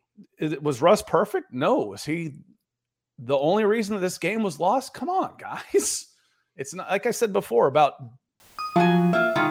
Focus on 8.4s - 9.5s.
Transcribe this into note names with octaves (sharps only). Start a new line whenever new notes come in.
D#6
F3 F#3 F#4 G#5
A#3 F4 E5
D#3 G#3 F4